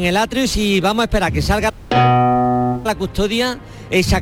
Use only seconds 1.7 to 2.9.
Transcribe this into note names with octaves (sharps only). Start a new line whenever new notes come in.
B2